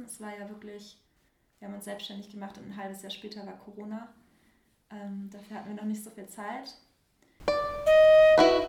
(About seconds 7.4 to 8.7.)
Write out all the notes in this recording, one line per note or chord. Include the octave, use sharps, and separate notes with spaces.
D5
D#5
E4 F#4 B4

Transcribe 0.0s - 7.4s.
Es war ja wirklich, wir haben uns selbstständig gemacht und ein halbes Jahr später war Corona. Ähm, dafür hatten wir noch nicht so viel Zeit.